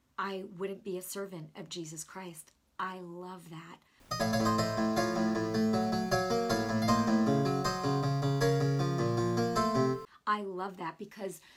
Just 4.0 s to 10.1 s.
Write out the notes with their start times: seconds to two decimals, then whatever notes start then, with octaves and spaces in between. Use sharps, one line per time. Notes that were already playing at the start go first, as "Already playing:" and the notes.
4.11 D#5
4.20 A2 C#5 F5
4.33 C#5 F5
4.40 A2
4.45 C5 D#5
4.58 A3 C5 D#5
4.77 A2
4.96 F3 C#5 F5
5.16 A2
5.35 A2
5.54 A3
5.73 F#3
5.92 F#3
6.11 F#3 C#5 F5
6.30 A#3
6.50 A2 C#5 F5
6.69 A2
6.82 F5
6.88 A#3 C5 D#5
7.07 A2
7.27 C#3
7.45 F#3
7.65 F#3 C5 D#5
7.84 C#3
8.03 C#3
8.22 C#3
8.41 C#3 A#4 C#5
8.60 C#3
8.79 F3
8.98 A#2
9.17 F3
9.37 A#3
9.56 A3 A4 C5
9.75 C3